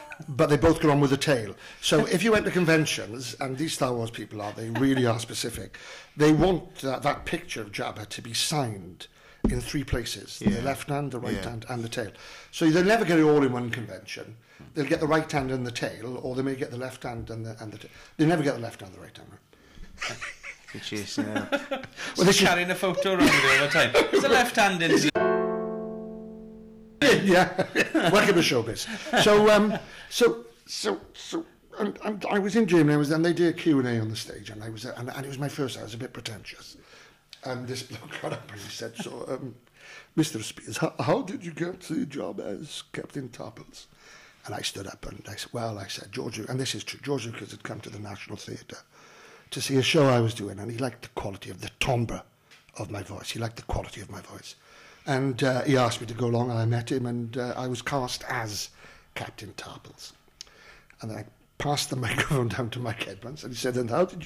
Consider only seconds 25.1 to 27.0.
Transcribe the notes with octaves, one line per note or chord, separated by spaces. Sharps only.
F3 A3 F#4 C5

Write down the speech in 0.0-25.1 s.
but they both got on with the tail. So if you went to conventions, and these Star Wars people are, they really are specific. They want uh, that picture of Jabba to be signed in three places: Yeah. the left hand, the right Yeah. hand, and the tail. So they'll never get it all in one convention. They'll get the right hand and the tail, or they may get the left hand and the and the tail. They never get the left hand and the right hand. Right? You're chasing it. Well, this is- carrying a photo around with it all the time. It's a left hand into Is he?